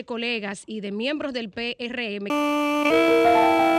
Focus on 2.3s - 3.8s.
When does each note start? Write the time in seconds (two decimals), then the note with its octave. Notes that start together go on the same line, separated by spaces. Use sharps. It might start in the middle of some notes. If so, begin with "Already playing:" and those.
Already playing: D4
2.84 D4
2.90 E4 A#4
3.08 A#4
3.25 F5
3.35 A5
3.42 G5
3.59 G5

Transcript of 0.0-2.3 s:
colegas y de miembros del PRM